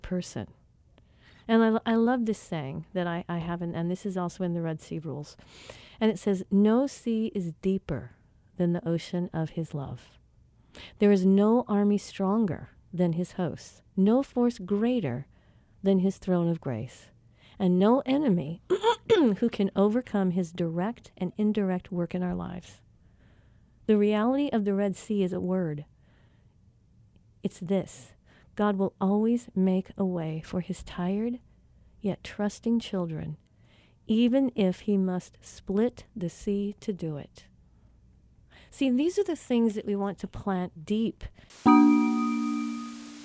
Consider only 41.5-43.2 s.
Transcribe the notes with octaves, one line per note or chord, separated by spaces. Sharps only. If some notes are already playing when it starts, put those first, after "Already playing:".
A#3 D4 D#6 D7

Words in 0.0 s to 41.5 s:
person. And I, I love this saying that I, I have, in, and this is also in the Red Sea Rules. And it says, No sea is deeper than the ocean of his love. There is no army stronger than his hosts, no force greater than his throne of grace, and no enemy who can overcome his direct and indirect work in our lives. The reality of the Red Sea is a word. It's this God will always make a way for his tired yet trusting children, even if he must split the sea to do it. See, these are the things that we want to plant deep